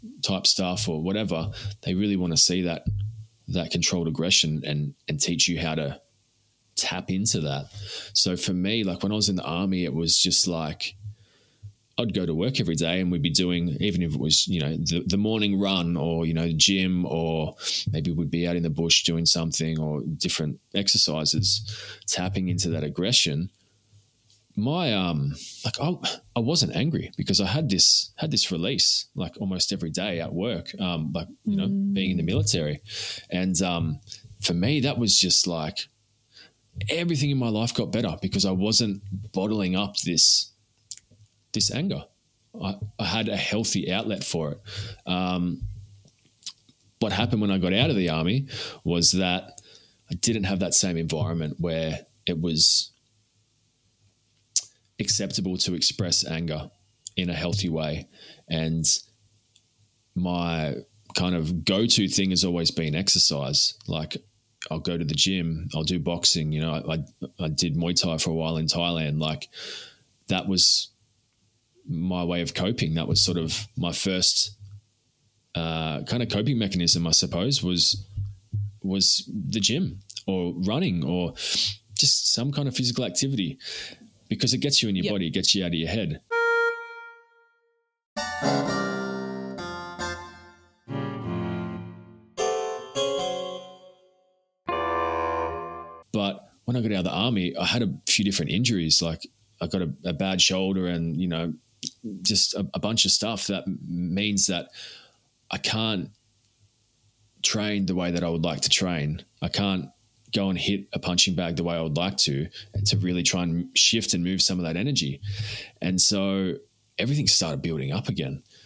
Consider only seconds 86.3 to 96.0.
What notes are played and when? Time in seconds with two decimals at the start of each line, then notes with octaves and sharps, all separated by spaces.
86.32 A#4
88.17 D5 F#5 A5 A#5
88.42 C#3 E3 G#3 B3 C#4 D4
88.66 C2 A#4 D5
89.58 F3
89.99 F3 C5 A5
90.88 A#2 C#3 G3
91.23 F2 A2 F3
92.38 A3 B3 G4 A4 C5
92.95 C#4 G#4 C5 G#5
93.18 F#3 C5
94.69 E2 F4 D5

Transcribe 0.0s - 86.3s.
type stuff or whatever, they really want to see that that controlled aggression and and teach you how to tap into that. So for me, like when I was in the army, it was just like I'd go to work every day and we'd be doing, even if it was, you know, the, the morning run or, you know, the gym or maybe we'd be out in the bush doing something or different exercises, tapping into that aggression my um like I, I wasn't angry because I had this had this release like almost every day at work um like you know mm. being in the military and um for me that was just like everything in my life got better because I wasn't bottling up this this anger I, I had a healthy outlet for it um what happened when I got out of the army was that I didn't have that same environment where it was acceptable to express anger in a healthy way. And my kind of go to thing has always been exercise. Like I'll go to the gym, I'll do boxing. You know, I, I, did Muay Thai for a while in Thailand. Like that was my way of coping. That was sort of my first uh, kind of coping mechanism, I suppose, was was the gym or running or just some kind of physical activity because it gets you in your yep. body, it gets you out of your head.